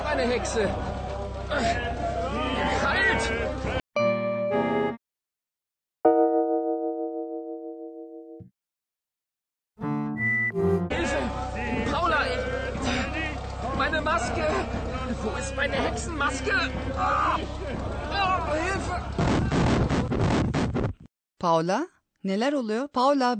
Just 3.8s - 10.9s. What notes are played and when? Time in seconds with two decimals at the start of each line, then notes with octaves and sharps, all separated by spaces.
3.96 A#2 G3 D5
4.51 E2 C3 A#3 G#4
6.05 E4 A#4 D#5 F#5
9.79 D3 A3
10.17 A#2 B6
10.53 F#2 F3 G4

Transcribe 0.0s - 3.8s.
eine Hexe!